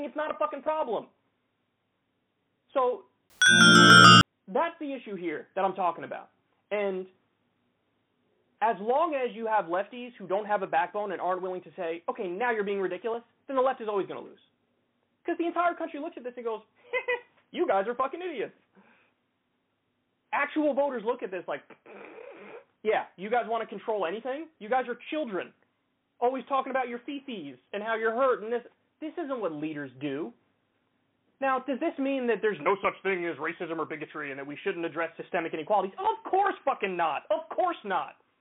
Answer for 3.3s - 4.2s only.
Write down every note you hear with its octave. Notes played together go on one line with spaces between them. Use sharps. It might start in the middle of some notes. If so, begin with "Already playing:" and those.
F#6
A#2 F3 A3 D4 G6
F6
E6
F6
E6
D#6